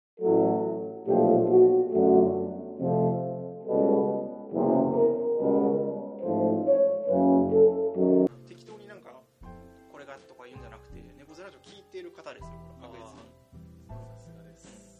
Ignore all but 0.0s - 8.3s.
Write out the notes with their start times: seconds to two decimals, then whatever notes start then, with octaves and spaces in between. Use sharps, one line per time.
0.21 A1 A2 F#3 A3 A4
1.06 B1 A#2 F3 A3 G4
1.50 F#4
1.92 G1 F#2 D3 F#3 A3 F#4
2.78 F2 C3 F3 A3 G4
3.64 C#2 B2 G3 A4
4.50 F#1 E2 C3
4.94 A#4
5.36 C#2 B2 G3 A#4
6.22 A1 G#2 F3 A3 C5
6.66 C#5
7.07 F#1 F#2 C#3 B4
7.51 A4
7.94 F#2 D#3 F#3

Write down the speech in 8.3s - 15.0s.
適当になんかこれがとか言うんじゃなくて猫背ラジオ聞いてる方ですよ確実に。さすがです。